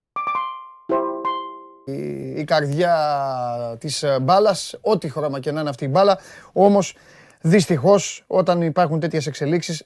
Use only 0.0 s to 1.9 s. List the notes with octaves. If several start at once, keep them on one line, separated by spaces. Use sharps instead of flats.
D6
D6
C6
E4 G4 C5
C6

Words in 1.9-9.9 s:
η καρδιά της μπάλας, ό,τι χρώμα και να είναι αυτή η μπάλα. Όμως, δυστυχώς, όταν υπάρχουν τέτοιες εξελίξεις,